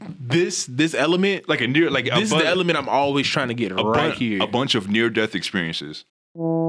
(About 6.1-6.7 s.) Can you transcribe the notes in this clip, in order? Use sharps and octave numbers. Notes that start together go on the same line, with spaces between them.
E3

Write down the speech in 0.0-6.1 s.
this this element. Like a near, like a this is the element I'm always trying to get right bun- here. A bunch of near death experiences.